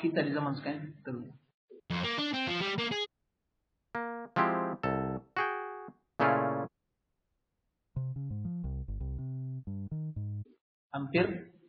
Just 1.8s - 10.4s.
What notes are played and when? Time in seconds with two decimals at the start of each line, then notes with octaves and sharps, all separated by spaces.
1.91 F2
2.03 A#3
2.18 D4
2.33 C4
2.47 F3
2.60 G3
2.78 A#3
2.91 G#4
3.95 A#3
4.36 F3 G#3 C4 E4 G4
4.83 C2 A4
5.37 F#4 G#4 G5
6.20 A#2 C#3 A3 C#4 E4 F4
7.96 C3
8.16 C#3
8.30 G#2
8.45 F3
8.64 C2
8.88 G1
9.00 C2
9.18 C3
9.67 G2
9.91 D#3
10.16 G#2